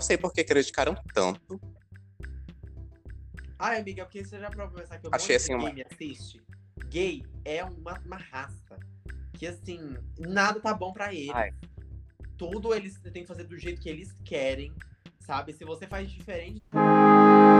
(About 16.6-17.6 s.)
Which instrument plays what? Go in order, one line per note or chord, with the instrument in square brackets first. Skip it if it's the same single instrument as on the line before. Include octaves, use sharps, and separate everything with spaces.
[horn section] D#3 G#3 C4 G#4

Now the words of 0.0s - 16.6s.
sei por que criticaram tanto. Ai, amiga, porque você já provou pensar que eu Achei assim uma... me assiste? Gay é uma, uma raça que, assim, nada tá bom para eles. Ai. Tudo eles têm que fazer do jeito que eles querem, sabe? Se você faz diferente